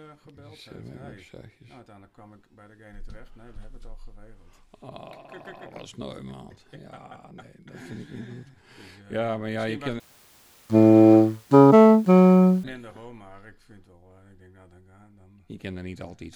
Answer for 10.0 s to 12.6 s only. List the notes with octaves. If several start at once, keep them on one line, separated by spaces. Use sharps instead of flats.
A2
C#3
A3
F#3